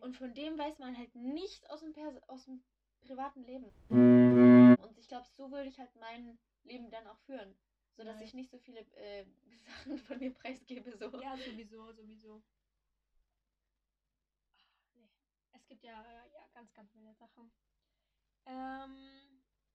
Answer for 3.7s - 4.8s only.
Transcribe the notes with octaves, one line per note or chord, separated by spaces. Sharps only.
B2
B2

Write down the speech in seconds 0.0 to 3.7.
Und von dem weiß man halt nichts aus dem, Pers aus dem privaten Leben.